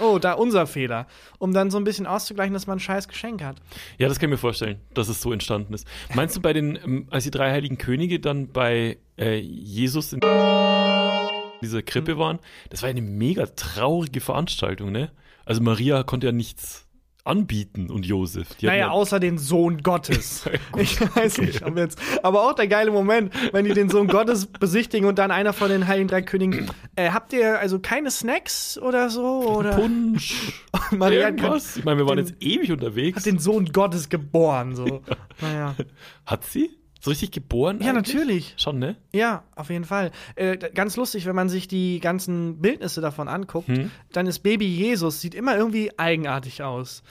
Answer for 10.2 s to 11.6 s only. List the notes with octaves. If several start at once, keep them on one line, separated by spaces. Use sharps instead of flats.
G3 G#3 A4 A#4